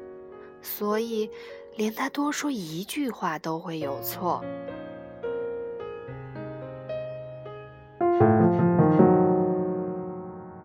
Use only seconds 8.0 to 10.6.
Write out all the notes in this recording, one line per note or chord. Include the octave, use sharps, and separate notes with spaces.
F4
A2
F3
F3
D#3
F#3